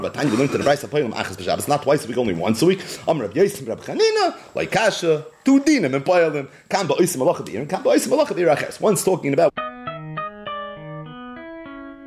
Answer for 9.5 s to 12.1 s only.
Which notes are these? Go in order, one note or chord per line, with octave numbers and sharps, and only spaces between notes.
B3 D#5 D#6
D#3 E5 E6
G#3 D#5 D#6
G#3 D5 D6
D#3
B3
E4
C#4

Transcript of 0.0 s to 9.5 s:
but time we learned to the Brisa Poyim Achas B'Shabbos, not twice a week, only once a week. Amr Rab Yosef, Rab Chanina, like Kasha, two dinim and Poyalim, Kam Ba'osim Malacha B'Ir, and Kam Ba'osim Malacha B'Ir Acheres. One's talking about